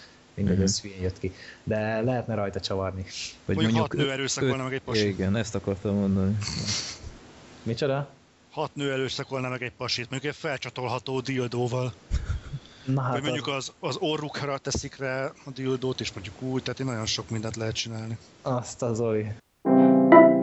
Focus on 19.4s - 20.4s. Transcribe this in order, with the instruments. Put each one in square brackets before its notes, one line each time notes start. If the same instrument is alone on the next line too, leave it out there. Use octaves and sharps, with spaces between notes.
[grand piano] C#3 E3 G3 C4
[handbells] E4 E5